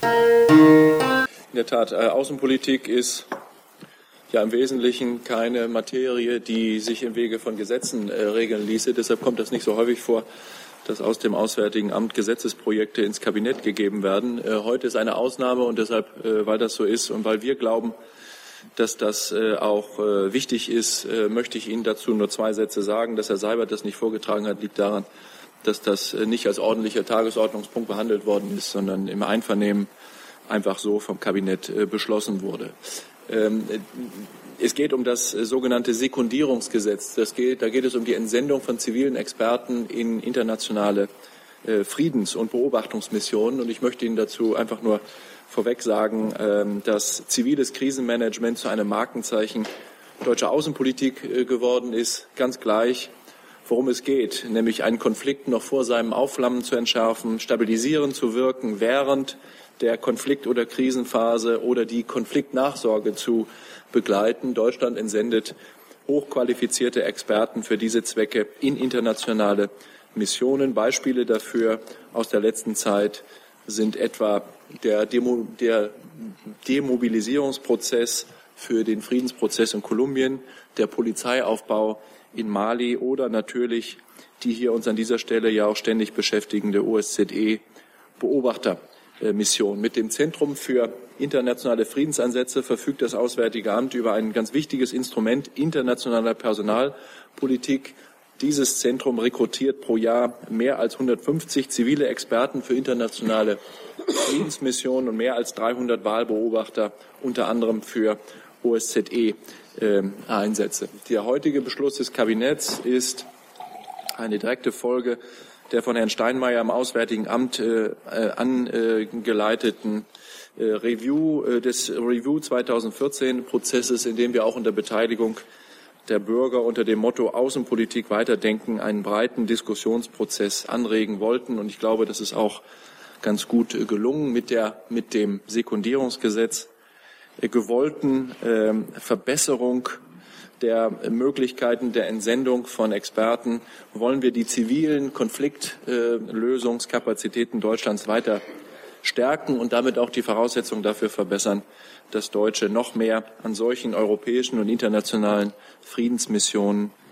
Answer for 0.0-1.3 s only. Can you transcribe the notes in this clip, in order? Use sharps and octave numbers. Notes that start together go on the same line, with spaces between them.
A#3
D#3
C4